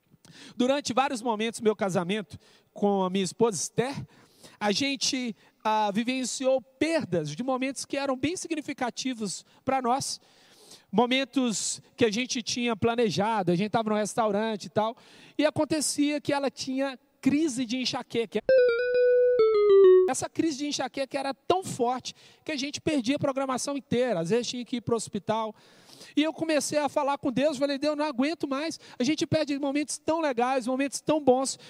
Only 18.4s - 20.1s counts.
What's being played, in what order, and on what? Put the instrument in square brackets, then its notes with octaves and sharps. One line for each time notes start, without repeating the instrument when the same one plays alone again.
[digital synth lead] C5
B4
A#4
B4
B4
A4
G#4
G4
F#4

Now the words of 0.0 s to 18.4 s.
Durante vários momentos do meu casamento com a minha esposa Esther, a gente ah, vivenciou perdas de momentos que eram bem significativos para nós momentos que a gente tinha planejado, a gente estava no restaurante e tal, e acontecia que ela tinha crise de enxaqueca.